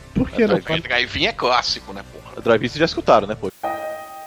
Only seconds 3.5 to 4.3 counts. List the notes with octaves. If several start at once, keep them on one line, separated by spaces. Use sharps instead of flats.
D#5 G5